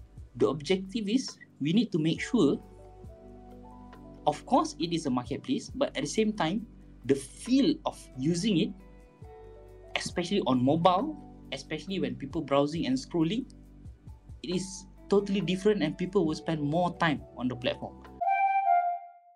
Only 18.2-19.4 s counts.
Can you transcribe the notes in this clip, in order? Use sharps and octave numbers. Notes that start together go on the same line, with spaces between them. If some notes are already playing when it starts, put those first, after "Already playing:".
F5
G5
G5
F5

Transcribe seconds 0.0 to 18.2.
the objective is we need to make sure, of course, it is a marketplace, but at the same time, the feel of using it, especially on mobile, especially when people browsing and scrolling, it is totally different and people will spend more time on the platform